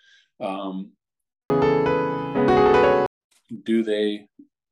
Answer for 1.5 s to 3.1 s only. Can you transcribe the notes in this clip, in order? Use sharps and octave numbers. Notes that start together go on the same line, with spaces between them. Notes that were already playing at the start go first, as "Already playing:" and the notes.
Already playing: C#3 E3 B3 G#4
A4
B4
C#3 G#3 B3
F#4
G#4
A4
B4
C#5